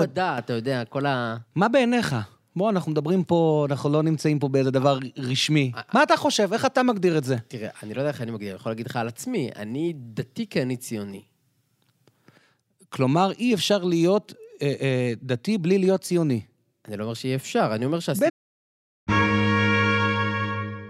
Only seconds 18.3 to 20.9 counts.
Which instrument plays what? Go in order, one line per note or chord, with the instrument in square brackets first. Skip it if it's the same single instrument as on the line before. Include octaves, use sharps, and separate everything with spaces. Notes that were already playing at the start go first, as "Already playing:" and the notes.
[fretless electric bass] G#2 [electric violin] A#4 C#5